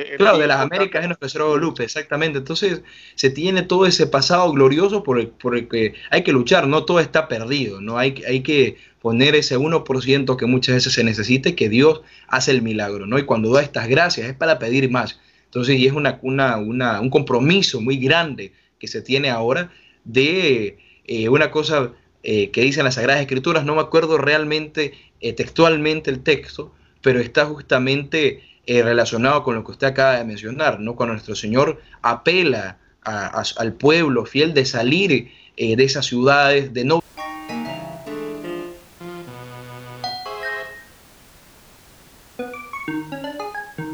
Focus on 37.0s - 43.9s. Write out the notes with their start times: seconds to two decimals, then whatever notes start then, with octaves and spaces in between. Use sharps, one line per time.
37.17 D#4 G5 C#6 A#6
37.49 F#3 A#3 D#5 G#5 B6
37.65 G2 C#3 E3 E5 A#5
38.06 E3 G#3 A3 D4
38.44 F3
39.01 F3
39.27 B2
40.04 F#5
40.26 G#4 C5 E5 C#6
40.43 G6 A#6
42.39 B3
42.53 D6
42.73 C#6
42.88 D#3
43.12 C#4
43.24 D4
43.40 G#4
43.55 G#5
43.78 D#3